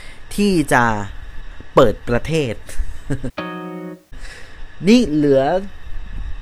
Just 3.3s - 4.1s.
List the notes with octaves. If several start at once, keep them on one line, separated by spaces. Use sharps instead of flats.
F3 F#3 D#4 F#4 C#5 D#5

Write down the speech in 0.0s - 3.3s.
ที่จะเปิดประเทศ